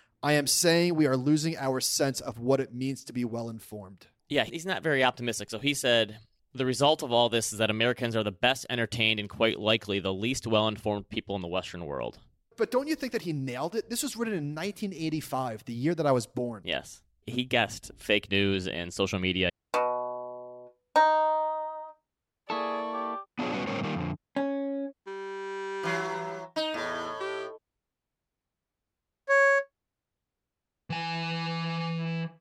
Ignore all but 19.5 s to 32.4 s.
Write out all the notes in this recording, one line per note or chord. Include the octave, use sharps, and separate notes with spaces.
B2
D#4
A#3 E4 G#4 A4 D5 C#6
G4
B3 D4 F4 G#4 C#5
F#3 G3 B3 C#4 F#4 B4
A2 D3 G3 C4 A#4 C#5
D#3 G3 A#3
F2 D3
C#4
G3
E3 F#3
D#4
E2 A2
G4
C#5
E3 G#5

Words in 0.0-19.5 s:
I am saying we are losing our sense of what it means to be well informed. Yeah, he's not very optimistic. So he said, the result of all this is that Americans are the best entertained and quite likely the least well informed people in the Western world. But don't you think that he nailed it? This was written in 1985, the year that I was born. Yes. He guessed fake news and social media.